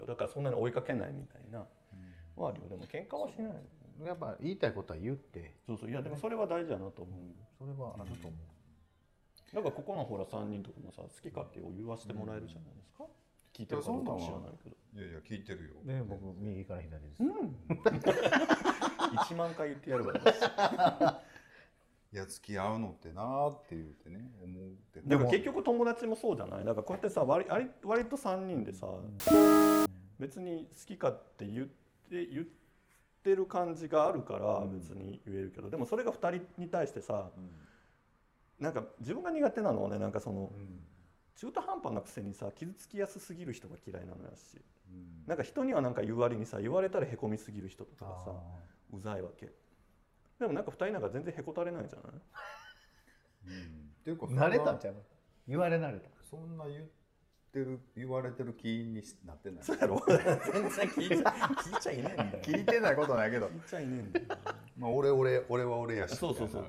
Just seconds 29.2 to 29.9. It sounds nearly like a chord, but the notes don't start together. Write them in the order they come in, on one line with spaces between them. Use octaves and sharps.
E5 D#4 G#4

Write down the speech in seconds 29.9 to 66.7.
別に好きかって言って言って る感じがあるから別に言えるけど、でもそれが2人に対してさ、なんか自分が苦手なのはねなんかその、中途半端なくせにさ傷つきやすすぎる人が嫌いなのやし、なんか人にはなんか言う割にさ言われたらへこみすぎる人とかさうざいわけ。でもなんか2人なんか全然へこたれないじゃない？っていうか慣れたんゃちゃう？言われ慣れた。そんな言ってる言われてる気になってない？そうやろ？全然聞いちゃ聞いちゃいねえん。だよ聞いてないことないけど。聞いちゃいねえんだよまあ俺俺俺は俺やしそうそうそう。